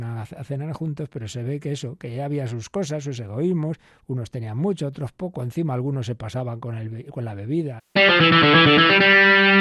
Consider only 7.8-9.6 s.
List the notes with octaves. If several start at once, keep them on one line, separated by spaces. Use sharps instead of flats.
G3
F3
E3
E3
D3
E3
D3
E3
G3
G3